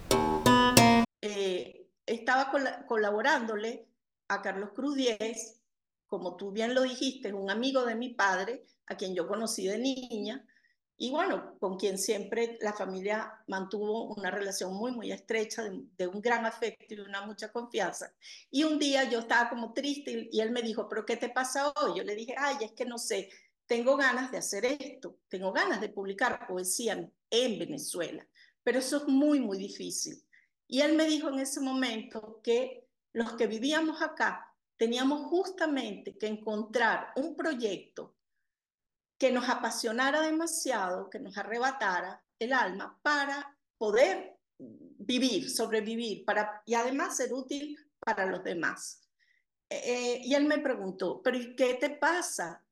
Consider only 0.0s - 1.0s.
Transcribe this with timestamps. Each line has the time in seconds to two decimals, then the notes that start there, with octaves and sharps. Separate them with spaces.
0.11 D#2
0.46 B3
0.77 A#3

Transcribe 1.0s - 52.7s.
eh, estaba colaborándole a Carlos Cruz Diez, como tú bien lo dijiste, un amigo de mi padre, a quien yo conocí de niña, y bueno, con quien siempre la familia mantuvo una relación muy, muy estrecha, de, un gran afecto y una mucha confianza. Y un día yo estaba como triste y, él me dijo, pero ¿qué te pasa hoy? Yo le dije, ay, es que no sé, tengo ganas de hacer esto, tengo ganas de publicar poesía en Venezuela, pero eso es muy, muy difícil. Y él me dijo en ese momento que los que vivíamos acá teníamos justamente que encontrar un proyecto que nos apasionara demasiado, que nos arrebatara el alma para poder vivir, sobrevivir para, y además ser útil para los demás. Eh, eh, y él me preguntó, pero ¿y qué te pasa?